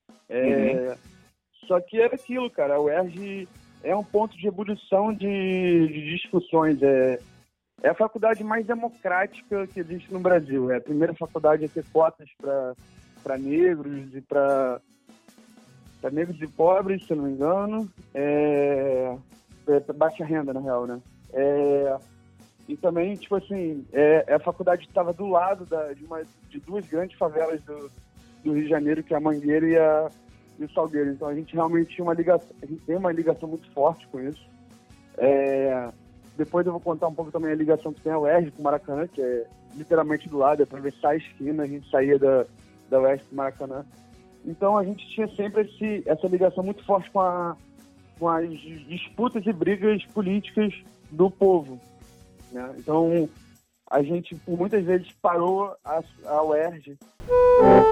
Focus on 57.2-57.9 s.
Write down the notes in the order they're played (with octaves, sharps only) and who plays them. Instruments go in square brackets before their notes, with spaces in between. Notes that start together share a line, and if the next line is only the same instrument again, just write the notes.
[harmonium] B4
B2 G3 C4 A4